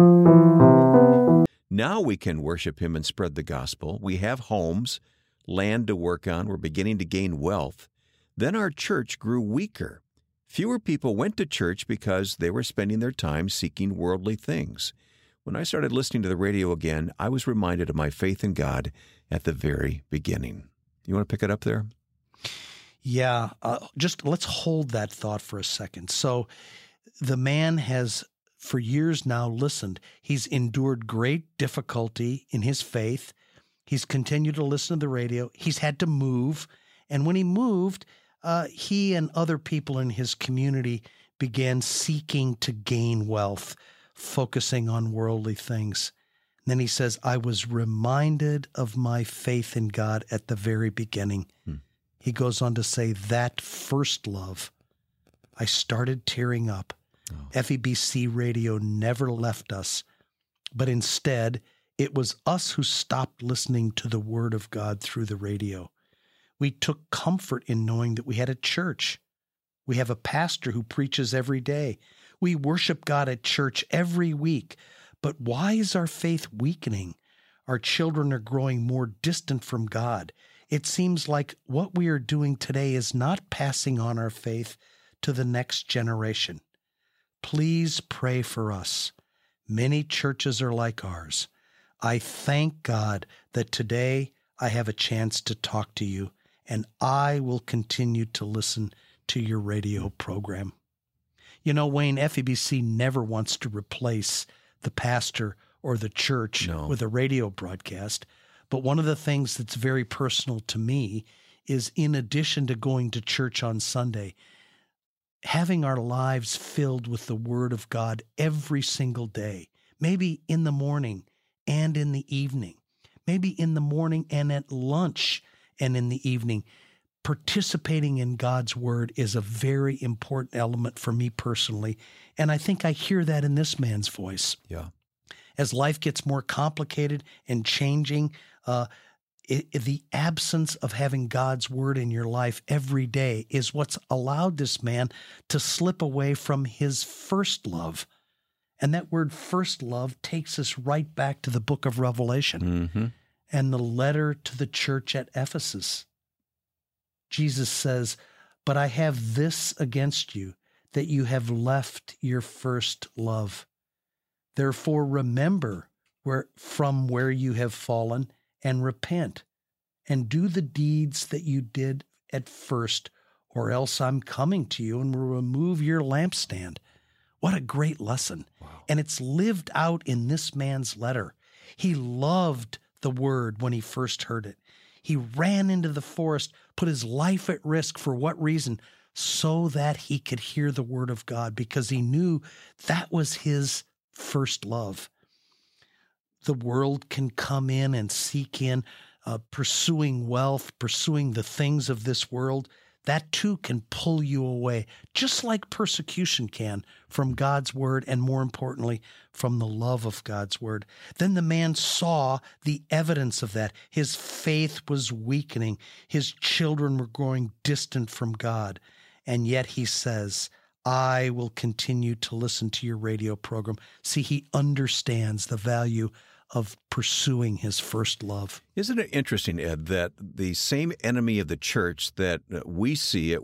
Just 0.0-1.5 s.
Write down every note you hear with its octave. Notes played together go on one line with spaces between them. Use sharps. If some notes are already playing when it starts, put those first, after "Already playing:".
Already playing: F3
E3
C3
B3
E3